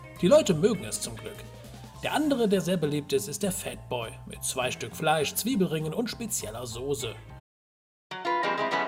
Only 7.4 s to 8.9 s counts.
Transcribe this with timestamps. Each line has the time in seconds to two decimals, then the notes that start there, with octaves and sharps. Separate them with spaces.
8.11 F#3
8.25 F4 B4
8.43 F3 G3 G#3 A#3 C4
8.58 G#3 C4 E4
8.71 E3 G3 B3 C#4 E4 A4